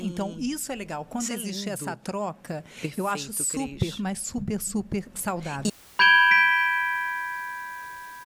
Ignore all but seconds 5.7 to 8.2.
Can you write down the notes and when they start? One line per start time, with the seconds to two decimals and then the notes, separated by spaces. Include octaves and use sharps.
5.99 B5 G6 G#6 D7 E7 G7
6.31 B6 D7